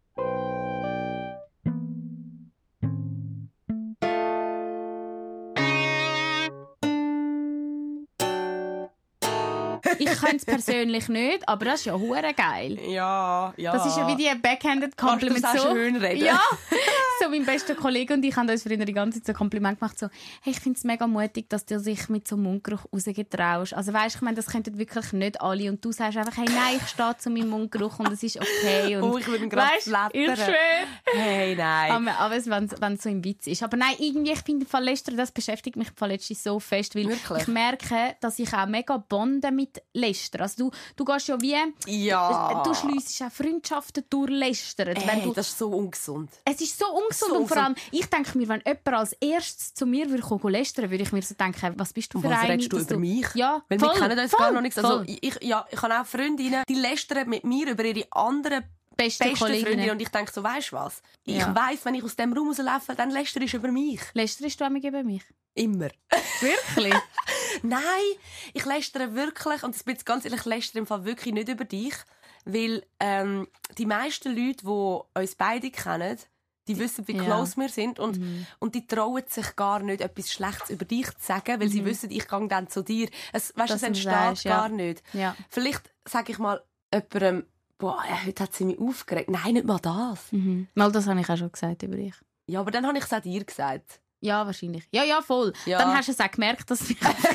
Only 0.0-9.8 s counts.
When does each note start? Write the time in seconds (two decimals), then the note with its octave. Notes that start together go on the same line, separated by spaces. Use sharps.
0.18 B1 B4 C5 G5 C6
0.84 D5
1.66 E3 A#3 B3
2.83 A2 D#3 C4 C#4
3.69 A3
4.02 A3 F4 D#5
5.58 C#3 D#4
6.83 D4
8.20 F#3 D4 G5
9.22 A2 D#3 A3 D#4 F#4 G#4